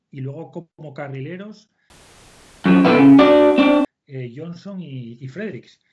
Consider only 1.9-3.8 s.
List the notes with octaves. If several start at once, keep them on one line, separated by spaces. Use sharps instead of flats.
F#2 F3
A#2 D3 A#3 B3 E4
C#3
D4 F#4 D5
C4 D4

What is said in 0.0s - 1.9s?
y luego como carrileros